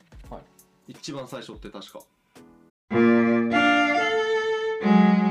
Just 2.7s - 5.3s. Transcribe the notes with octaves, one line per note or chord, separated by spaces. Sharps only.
A#2 D5
D4 F5
A4
F#3 G#3